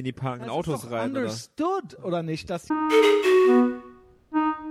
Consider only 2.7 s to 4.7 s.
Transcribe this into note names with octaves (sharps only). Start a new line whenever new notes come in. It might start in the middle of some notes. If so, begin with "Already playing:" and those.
Already playing: D#4
A4
G#4
F#4
B3
D#4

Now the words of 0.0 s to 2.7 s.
in die parkenden Autos ist doch rein, oder? understood oder nicht, dass